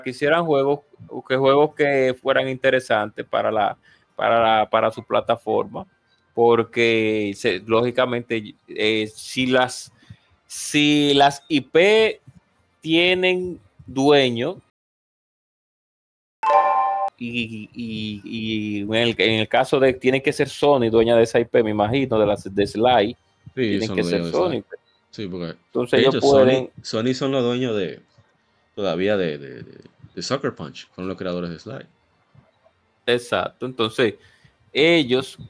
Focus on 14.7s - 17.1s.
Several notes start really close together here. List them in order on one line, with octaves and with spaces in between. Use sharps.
A5 C6 D5 G5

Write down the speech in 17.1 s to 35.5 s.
y, y- y en, el, en el caso de tienen que ser Sony dueña de esa IP, me imagino, de las de Sly, Sí, tienen son que ser Sony. Sony. Sí, porque Entonces de ellos hecho, pueden Sony, Sony son los dueños de todavía de, de, de- de Sucker Punch. Fueron los creadores de Sly. Exacto, entonces ellos,